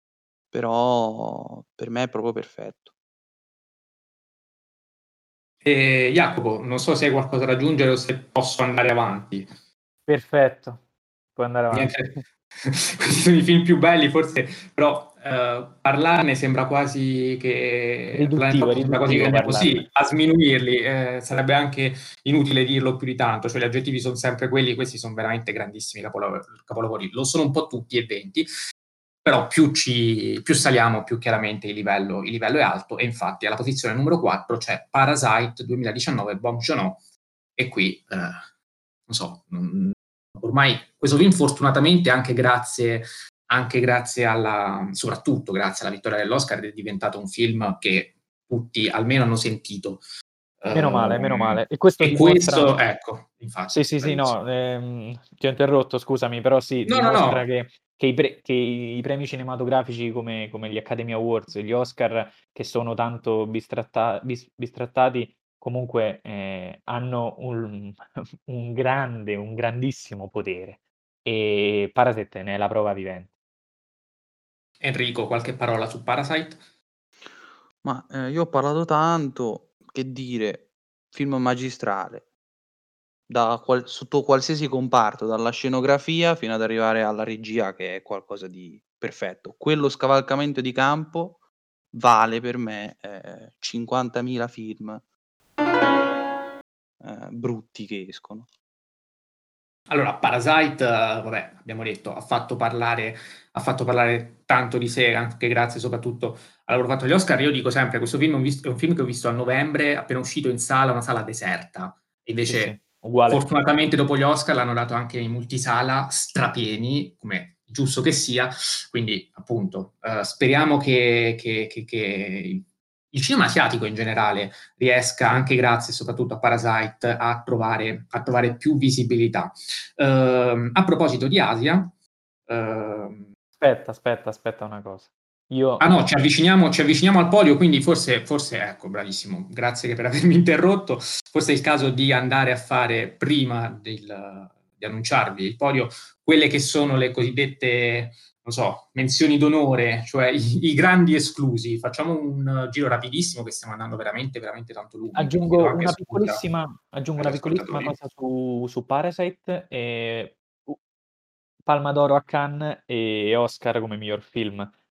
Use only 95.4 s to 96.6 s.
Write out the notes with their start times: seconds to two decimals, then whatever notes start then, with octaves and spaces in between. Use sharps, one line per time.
95.58 D4
95.66 F4
95.74 B4
95.82 C#4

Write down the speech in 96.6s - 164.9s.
eh, brutti che escono. Allora, Parasite, uh, vabbè, abbiamo detto, ha fatto, parlare, ha fatto parlare tanto di sé, anche grazie soprattutto al lavoro fatto agli Oscar. Io dico sempre, questo film è un film che ho visto a novembre, appena uscito in sala, una sala deserta. Invece, sì, sì, fortunatamente dopo gli Oscar l'hanno dato anche in multisala, strapieni, come giusto che sia. Quindi, appunto, uh, speriamo che, che, che, che, il cinema asiatico in generale riesca, anche grazie soprattutto a Parasite, a trovare, a trovare più visibilità. Uh, a proposito di Asia... Uh, aspetta, aspetta, aspetta una cosa. Io... Ah no, ci avviciniamo, ci avviciniamo, al podio, quindi forse, forse, ecco, bravissimo, grazie per avermi interrotto, forse è il caso di andare a fare prima del, di annunciarvi il podio, quelle che sono le cosiddette, non so, menzioni d'onore, cioè i, i grandi esclusi. Facciamo un giro rapidissimo che stiamo andando veramente, veramente tanto lungo. Aggiungo una piccolissima, aggiungo una piccolissima cosa su, su Parasite. E... Palma d'Oro a Cannes e Oscar come miglior film